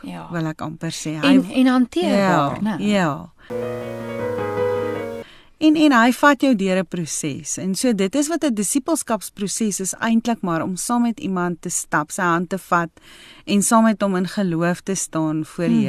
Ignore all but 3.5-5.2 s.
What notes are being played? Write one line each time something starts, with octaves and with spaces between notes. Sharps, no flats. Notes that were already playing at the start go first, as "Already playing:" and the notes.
Already playing: A#2 A#3 B4
A#2 D#5
A#2 C#5
A#3
C#5
G#2 B4
G#2 G#4
G#2 B4
G#4
A#3
D#4
A#3 C#5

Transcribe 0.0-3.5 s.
Ja. Wil ek amper sê. Hy en, en hanteerbaar, ja, né? Ja.